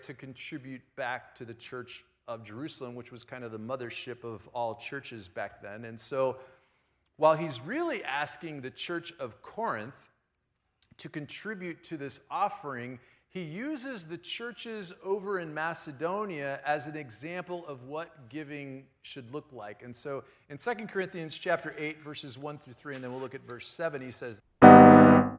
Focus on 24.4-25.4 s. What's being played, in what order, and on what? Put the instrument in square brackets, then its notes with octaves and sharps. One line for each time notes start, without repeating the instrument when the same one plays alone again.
[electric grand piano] G#1 G3 B3 D#4 D#5 F#5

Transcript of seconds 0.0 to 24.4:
to contribute back to the church of Jerusalem, which was kind of the mothership of all churches back then. And so while he's really asking the church of Corinth to contribute to this offering, he uses the churches over in Macedonia as an example of what giving should look like. And so in 2 Corinthians chapter 8 verses 1 through 3 and then we'll look at verse 7 he says